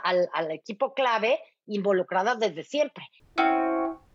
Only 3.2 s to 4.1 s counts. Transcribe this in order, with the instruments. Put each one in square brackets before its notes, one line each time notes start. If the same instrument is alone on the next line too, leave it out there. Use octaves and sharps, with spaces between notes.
[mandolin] C4 C#4 F#4 [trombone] E4